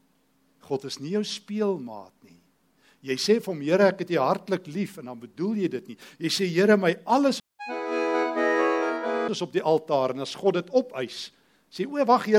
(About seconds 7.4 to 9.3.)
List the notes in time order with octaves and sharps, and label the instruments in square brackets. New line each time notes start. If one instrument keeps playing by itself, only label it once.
[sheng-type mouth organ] G#5
B3 E4 G#4 F#5
G#5
F#5
B3 E4 G#4 D#5
C#5
A#4
A#3 E4 G#4 B4